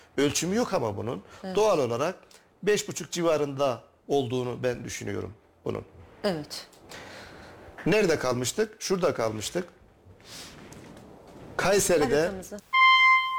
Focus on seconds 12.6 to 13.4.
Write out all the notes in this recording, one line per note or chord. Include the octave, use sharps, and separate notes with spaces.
C6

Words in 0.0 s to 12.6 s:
Ölçümü yok ama bunun. Doğal olarak 5,5 civarında olduğunu ben düşünüyorum bunun. Evet. Nerede kalmıştık? Şurada kalmıştık. Kayseri'de Haritamızı.